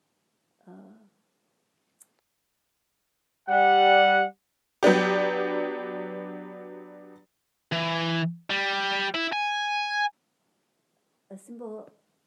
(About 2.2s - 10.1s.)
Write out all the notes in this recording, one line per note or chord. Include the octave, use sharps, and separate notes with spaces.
G3 F#5
F#3 B3 D4 G4
E3
G3
E4
G#5